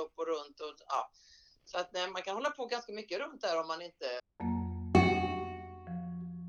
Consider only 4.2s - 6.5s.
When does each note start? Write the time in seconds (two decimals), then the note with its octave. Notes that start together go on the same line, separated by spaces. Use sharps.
4.40 F2 F#3 A#3
4.95 F#4
5.87 F3